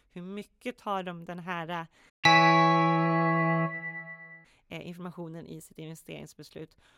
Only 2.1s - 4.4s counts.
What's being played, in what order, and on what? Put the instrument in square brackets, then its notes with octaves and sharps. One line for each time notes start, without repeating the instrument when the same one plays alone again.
[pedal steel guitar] E3 [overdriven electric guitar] C#5 [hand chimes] G#5 [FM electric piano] B6